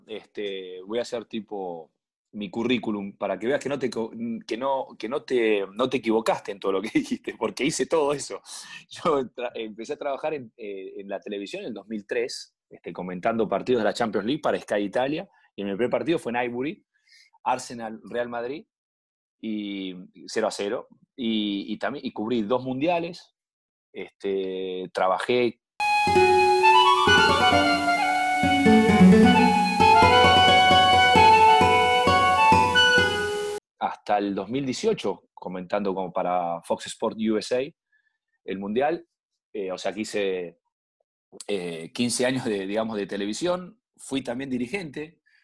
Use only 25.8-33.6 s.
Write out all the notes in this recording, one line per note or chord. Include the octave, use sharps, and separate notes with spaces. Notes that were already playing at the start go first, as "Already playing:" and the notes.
Already playing: G#5
G#4
F#4
A5
B5
C#6
D6
G#4 F#6
A4 F6
C#5 D6
B4 F#5
D4 F5
F5
F5
G#5
F#5
C#4
A3
G#3
F#3
A3
B3 F#5
A5
G#5
A4 G#5
F5
B4
F#5
C#5
B4
C#5
C#5
B4
A4 G#5
A5
F#5
B4
C#5 F#5
F#5
A5
B4
F#6
G#4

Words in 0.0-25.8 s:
Este, voy a ser tipo mi currículum para que veas que no te, que no, que no te, no te equivocaste en todo lo que dijiste, porque hice todo eso. Yo empecé a trabajar en, eh, en, la televisión en el 2003, este, comentando partidos de la Champions League para Sky Italia, y el primer partido fue en Ivory, Arsenal Real Madrid, y 0 a 0, y, y, también, y cubrí dos mundiales, este, trabajé